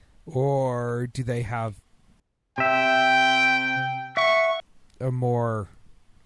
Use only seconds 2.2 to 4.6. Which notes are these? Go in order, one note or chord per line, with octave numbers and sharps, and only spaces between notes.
C3 E5 G5
E5 F#5 C#6